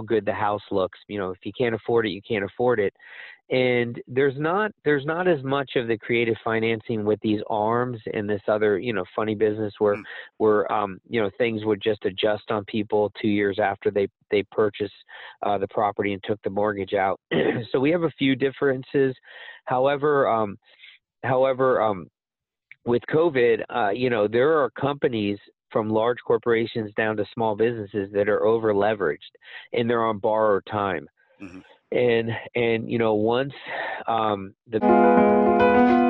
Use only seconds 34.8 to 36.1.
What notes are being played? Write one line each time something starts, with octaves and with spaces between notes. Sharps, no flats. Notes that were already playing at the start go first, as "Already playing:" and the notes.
Already playing: G#3 B3
F4
B4
G#3
B3
F4
B4
B3
F4